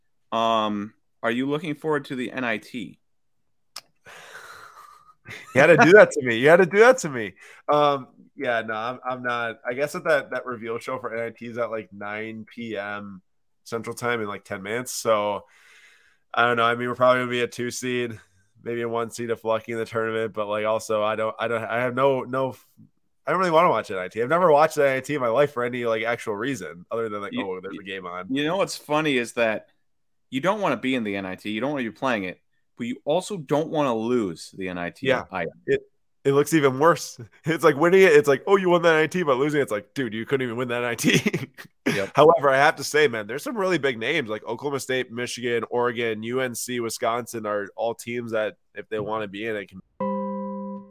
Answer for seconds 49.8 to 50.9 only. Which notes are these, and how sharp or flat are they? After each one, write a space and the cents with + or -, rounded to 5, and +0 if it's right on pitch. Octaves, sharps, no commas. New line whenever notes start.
G3 +20 C5 +0 B5 +0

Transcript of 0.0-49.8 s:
you. Um, are you looking forward to the NIT? you had to do that to me. You had to do that to me. Um, yeah, no, I'm, I'm not. I guess that that, that reveal show for NIT is at like 9 p.m. Central Time in like 10 minutes. So I don't know. I mean, we're probably gonna be a two seed maybe a one seed if lucky in the tournament. But like also, I don't, I don't, I have no, no, I don't really want to watch NIT. I've never watched NIT in my life for any like actual reason other than like, you, oh, there's a game on. You know what's funny is that you don't want to be in the NIT. You don't want to be playing it, but you also don't want to lose the NIT. Yeah, item. it it looks even worse. It's like winning it. It's like, oh, you won that IT, but losing it's like, dude, you couldn't even win that IT. yep. However, I have to say, man, there's some really big names like Oklahoma State, Michigan, Oregon, UNC, Wisconsin are all teams that if they want to be in it, can